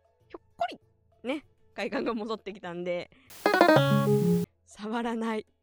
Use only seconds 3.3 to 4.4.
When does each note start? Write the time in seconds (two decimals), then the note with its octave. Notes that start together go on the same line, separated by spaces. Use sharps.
3.46 G#4
3.54 F#4
3.61 F4
3.68 D#4
3.76 C#3 C#4
3.91 G#3
4.07 G#4
4.22 F3